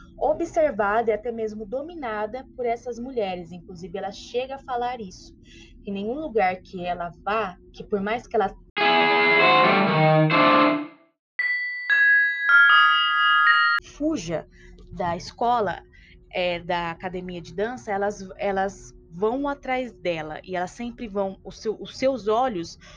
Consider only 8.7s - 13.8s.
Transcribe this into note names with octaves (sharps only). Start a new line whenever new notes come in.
E4 G#4
F#4 C5
G3 A3
D#3
D4 E4 C5
B6
G#6
F6
D#6
A#6